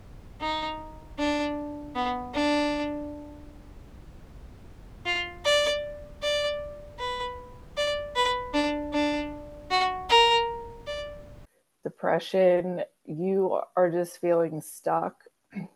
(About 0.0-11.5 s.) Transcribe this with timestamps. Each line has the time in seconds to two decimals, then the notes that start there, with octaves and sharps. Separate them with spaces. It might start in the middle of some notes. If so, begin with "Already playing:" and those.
0.41 D#4
1.18 D4
1.95 B3
2.34 D4
5.05 F4
5.45 D5
6.22 D5
6.99 B4
7.77 D5
8.16 B4
8.54 D4
8.93 D4
9.71 F#4
10.09 A#4
10.87 D5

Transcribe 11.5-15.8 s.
depression, you are just feeling stuck